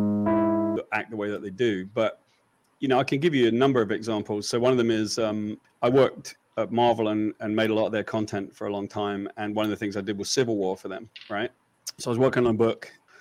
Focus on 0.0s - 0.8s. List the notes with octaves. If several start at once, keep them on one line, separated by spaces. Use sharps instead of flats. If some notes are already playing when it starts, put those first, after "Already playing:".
Already playing: G#2
E4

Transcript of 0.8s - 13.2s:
act the way that they do. But, you know, I can give you a number of examples. So one of them is um, I worked at Marvel and, and made a lot of their content for a long time. And one of the things I did was Civil War for them, right? So I was working on a book